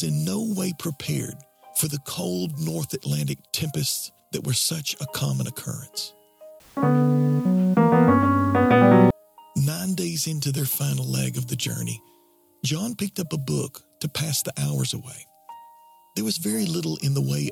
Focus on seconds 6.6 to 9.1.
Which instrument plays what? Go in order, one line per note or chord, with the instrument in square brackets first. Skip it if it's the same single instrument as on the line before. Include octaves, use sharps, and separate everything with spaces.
[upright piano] C#4
[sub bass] D3 [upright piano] B3
[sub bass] F#3
[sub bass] E3 [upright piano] A#3
[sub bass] E3 [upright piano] B3
[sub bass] G2 [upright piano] C#4
[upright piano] C#4
B3
[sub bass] A#2 [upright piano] B3
[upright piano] G3
F#3